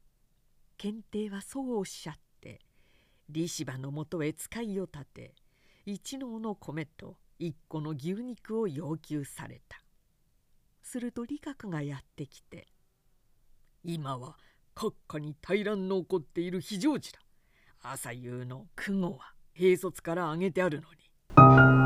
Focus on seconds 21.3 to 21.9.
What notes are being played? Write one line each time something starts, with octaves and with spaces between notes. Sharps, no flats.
C2 D#6
F6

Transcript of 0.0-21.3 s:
検定はそうおっしゃって利芝のもとへ使いを立て一納の米と一個の牛肉を要求された。すると李閣がやってきて「今は閣下に大乱の起こっている非常時だ。朝夕の苦後は兵卒から挙げてあるのに